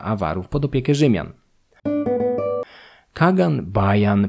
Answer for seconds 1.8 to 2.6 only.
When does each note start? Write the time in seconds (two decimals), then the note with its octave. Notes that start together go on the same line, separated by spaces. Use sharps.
1.85 D4
2.06 B3
2.20 B3
2.38 D5